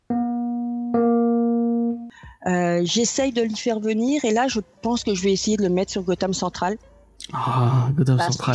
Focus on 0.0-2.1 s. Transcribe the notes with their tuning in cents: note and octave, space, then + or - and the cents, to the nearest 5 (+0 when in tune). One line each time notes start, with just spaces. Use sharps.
A#3 +45
A#3 +10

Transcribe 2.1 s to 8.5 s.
euh, j'essaye de l'y faire venir. Et là, je pense que je vais essayer de le mettre sur Gotham Central. Ah, Gotham Parce Central.